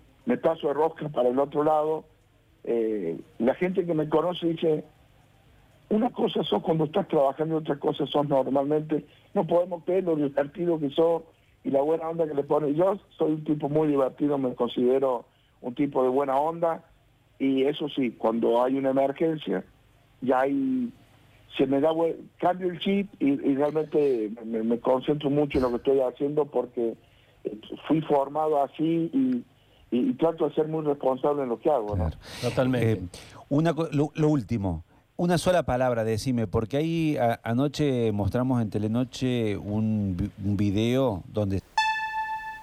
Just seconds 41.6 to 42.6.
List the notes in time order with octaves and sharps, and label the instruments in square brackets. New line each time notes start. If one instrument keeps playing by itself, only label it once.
[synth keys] A5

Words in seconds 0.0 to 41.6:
me paso de rosca para el otro lado, eh, la gente que me conoce dice, una cosa sos cuando estás trabajando otra cosa sos normalmente. No podemos creer lo divertido que sos y la buena onda que le pones. Yo soy un tipo muy divertido, me considero un tipo de buena onda y eso sí, cuando hay una emergencia, ya hay, se me da, cambio el chip y, y realmente me, me concentro mucho en lo que estoy haciendo porque eh, fui formado así y, y- y trato de ser muy responsable en lo que hago. ¿no? Claro. Totalmente. Eh, una, co- lo, lo último, una sola palabra, decime, porque ahí anoche mostramos en Telenoche un, vi- un video donde